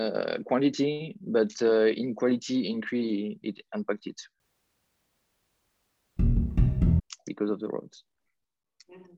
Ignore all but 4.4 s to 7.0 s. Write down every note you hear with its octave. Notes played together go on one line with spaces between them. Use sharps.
D#1
E2
B1
E2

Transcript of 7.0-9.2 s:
because of the roads. Mm,